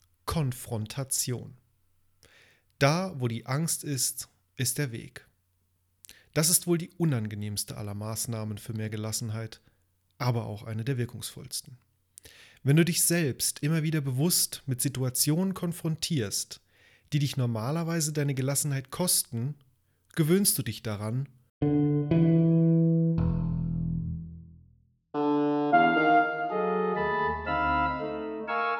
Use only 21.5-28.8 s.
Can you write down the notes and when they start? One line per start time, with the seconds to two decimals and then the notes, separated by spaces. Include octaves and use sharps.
21.62 D3
22.11 E3
23.18 E1
25.14 D3
25.72 E2 F5
25.96 D#3
26.50 F#3 G#4 A4 D#5
26.96 D#2 A3 G#4 A5 B5
27.46 D2 C4 D#4 F5 B5 E6
28.00 A3 D#4
28.48 A#4 F5 G#5 C#6 E6